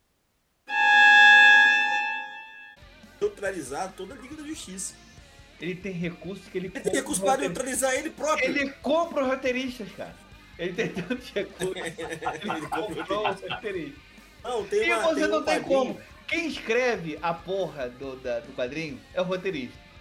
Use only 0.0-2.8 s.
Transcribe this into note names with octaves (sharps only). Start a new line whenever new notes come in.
G#5 A5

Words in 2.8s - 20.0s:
neutralizar toda a Liga da Justiça. Ele tem recursos que ele Ele tem recurso pra neutralizar ele próprio. Ele compra os roteiristas, cara. Ele tem tantos recursos. Ele comprou os roteiristas. Não, tem E uma, você tem não um tem quadrinho- como. Quem escreve a porra do, da- do quadrinho é o roteirista.